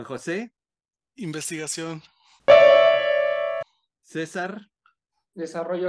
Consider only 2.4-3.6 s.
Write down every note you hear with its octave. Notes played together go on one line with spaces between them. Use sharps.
C#5 D5 E5